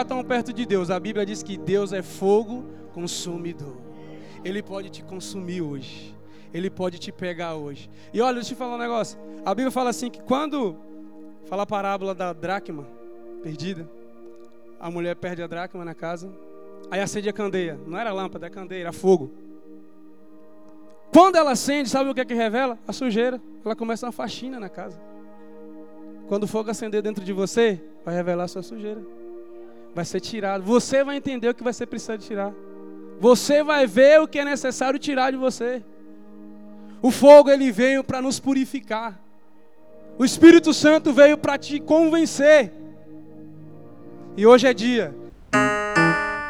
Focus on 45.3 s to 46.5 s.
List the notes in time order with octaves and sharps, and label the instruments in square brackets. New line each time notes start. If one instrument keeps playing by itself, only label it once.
[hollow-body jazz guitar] C3 [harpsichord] G#3
[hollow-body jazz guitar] E3 [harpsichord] D4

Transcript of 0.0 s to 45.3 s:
tão perto de Deus. A Bíblia diz que Deus é fogo consumidor. Ele pode te consumir hoje. Ele pode te pegar hoje. E olha, deixa eu te falar um negócio. A Bíblia fala assim que quando fala a parábola da dracma perdida, a mulher perde a dracma na casa, aí acende a candeia. Não era lâmpada, é candeia, era fogo. Quando ela acende, sabe o que é que revela? A sujeira. Ela começa uma faxina na casa. Quando o fogo acender dentro de você, vai revelar a sua sujeira. vai ser tirado. Você vai entender o que vai ser preciso tirar. Você vai ver o que é necessário tirar de você. O fogo ele veio para nos purificar. O Espírito Santo veio para te convencer. E hoje é dia